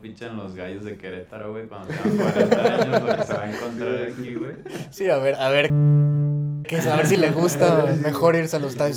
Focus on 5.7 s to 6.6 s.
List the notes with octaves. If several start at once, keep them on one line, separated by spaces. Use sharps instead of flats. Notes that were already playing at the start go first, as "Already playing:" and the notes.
Already playing: D3